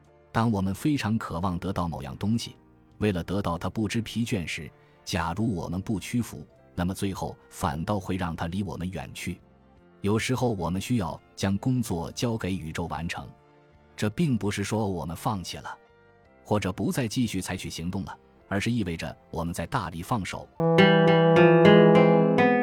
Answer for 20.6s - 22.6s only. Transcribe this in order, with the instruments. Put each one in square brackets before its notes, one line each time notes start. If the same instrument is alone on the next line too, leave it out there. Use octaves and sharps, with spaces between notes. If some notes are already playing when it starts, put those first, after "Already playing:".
Already playing: [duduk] E3
[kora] G3
G3
F3
G#3
C4
B3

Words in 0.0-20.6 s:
当我们非常渴望得到某样东西，为了得到它不知疲倦时，假如我们不屈服，那么最后反倒会让它离我们远去。有时候我们需要将工作交给宇宙完成，这并不是说我们放弃了，或者不再继续采取行动了，而是意味着我们在大力放手。